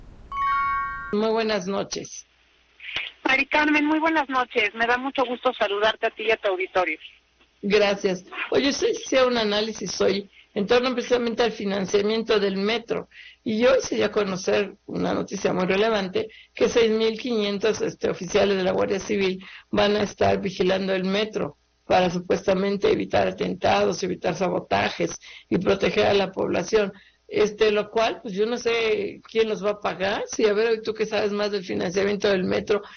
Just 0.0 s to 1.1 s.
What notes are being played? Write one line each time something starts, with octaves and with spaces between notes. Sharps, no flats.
C#6
C#7
A#6
G6
F6